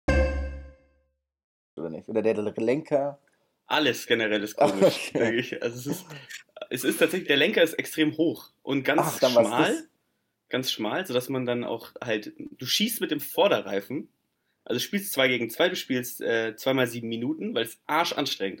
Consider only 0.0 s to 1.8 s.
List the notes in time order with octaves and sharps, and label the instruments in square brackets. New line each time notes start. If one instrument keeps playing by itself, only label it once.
[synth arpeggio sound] C#2 C5 G6 E7